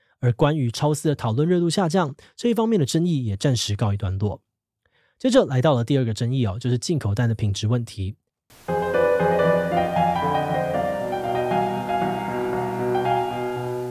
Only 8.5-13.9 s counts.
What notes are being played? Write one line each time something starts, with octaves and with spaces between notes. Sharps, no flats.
F2 G#4 C5
C5
F3 B4 D5
F2 G#4 C5
D#5
B4 D5
F2
F3 F5
D#5 G5
F2 F5 G#5
G5 B5
D3
D#5 G5
F2
C5 D#5
C2 D5 F5
B2
G5
B2 F5
D#5 G5
C2 F5 G#5
B2
F5 G#5
C2
B2
C2
B2
G5
B2 F5 G#5
B2
B2